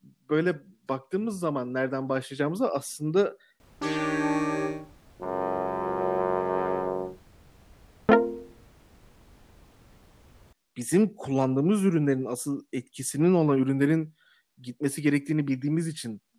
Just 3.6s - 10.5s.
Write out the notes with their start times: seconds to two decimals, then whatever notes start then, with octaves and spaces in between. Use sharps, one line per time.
3.81 D#3 D4 G4 C#5
5.21 C#2 F#2
8.09 A3 C4 F4 A#4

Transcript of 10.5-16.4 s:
bizim kullandığımız ürünlerin asıl etkisinin olan ürünlerin gitmesi gerektiğini bildiğimiz için